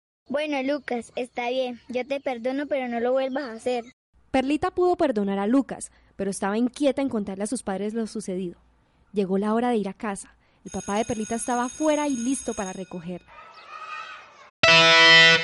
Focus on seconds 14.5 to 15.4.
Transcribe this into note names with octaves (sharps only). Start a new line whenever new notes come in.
B4 E5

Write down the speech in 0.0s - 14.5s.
Bueno, Lucas, está bien. Yo te perdono, pero no lo vuelvas a hacer. Perlita pudo perdonar a Lucas, pero estaba inquieta en contarle a sus padres lo sucedido. Llegó la hora de ir a casa. El papá de Perlita estaba afuera y listo para recogerla.